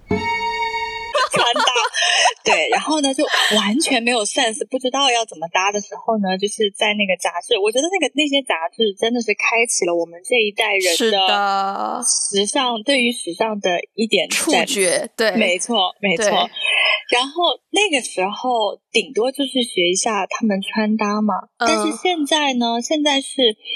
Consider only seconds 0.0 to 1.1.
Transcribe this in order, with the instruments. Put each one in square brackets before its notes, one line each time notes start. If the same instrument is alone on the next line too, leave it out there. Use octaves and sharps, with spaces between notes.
[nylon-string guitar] A4 [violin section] A#5 C#7